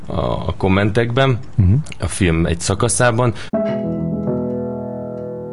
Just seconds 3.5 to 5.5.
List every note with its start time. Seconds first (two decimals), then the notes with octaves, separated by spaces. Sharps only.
3.53 G#3 E5
3.68 B2
3.83 E2
3.98 E2
4.12 G#3
4.27 B2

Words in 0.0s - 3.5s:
a, a kommentekben, uh-huh. a film egy szakaszában,